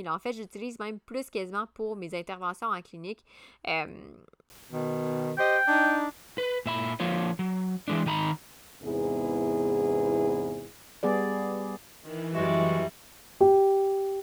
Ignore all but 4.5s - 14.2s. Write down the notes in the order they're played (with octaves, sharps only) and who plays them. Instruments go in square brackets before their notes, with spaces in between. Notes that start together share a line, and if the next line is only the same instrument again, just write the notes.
[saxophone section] B2 D#3
[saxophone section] G4 C5 D#5 [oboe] G5
[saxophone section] D4 D#4
[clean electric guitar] B4
A#2 E5 B5
F3 A#3 F4 C#5
F#3
E3 G#3 D4
D#3 D#4 A#5 B5
[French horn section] E2 G#2 C3 B3 E4 G#4
[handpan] G3 B3 G#4 D5
[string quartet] D#3 [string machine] E3
[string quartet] F#2 G3 [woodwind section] G#3 F#4 [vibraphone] E5
[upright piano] G4